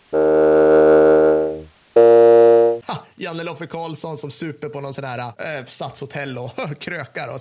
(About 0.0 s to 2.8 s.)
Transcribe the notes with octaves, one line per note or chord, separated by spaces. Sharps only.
D#2
A#2